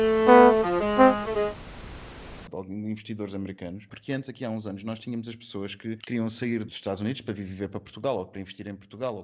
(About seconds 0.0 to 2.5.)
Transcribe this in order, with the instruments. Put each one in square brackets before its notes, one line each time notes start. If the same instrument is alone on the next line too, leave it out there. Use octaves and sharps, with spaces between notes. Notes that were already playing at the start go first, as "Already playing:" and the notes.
Already playing: [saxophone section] A3
[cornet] B3
[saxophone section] F3
G#3
[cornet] C4
[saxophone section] A3
G#3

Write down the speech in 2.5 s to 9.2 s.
de alguns investidores americanos, porque antes, aqui há uns anos, nós tínhamos as pessoas que queriam sair dos Estados Unidos para viver para Portugal ou para investir em Portugal ou